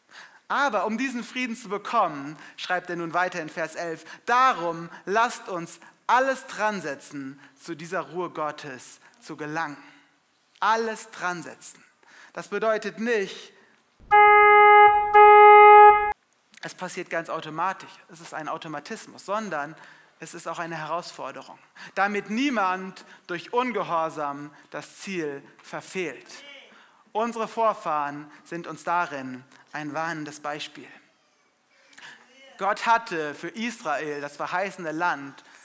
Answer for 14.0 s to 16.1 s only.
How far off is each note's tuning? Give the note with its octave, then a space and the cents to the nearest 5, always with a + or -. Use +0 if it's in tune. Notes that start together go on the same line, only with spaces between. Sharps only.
G#4 +5
G#4 +10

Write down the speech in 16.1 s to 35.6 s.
es passiert ganz automatisch, es ist ein Automatismus, sondern es ist auch eine Herausforderung, damit niemand durch Ungehorsam das Ziel verfehlt. Unsere Vorfahren sind uns darin ein warnendes Beispiel. Gott hatte für Israel das verheißene Land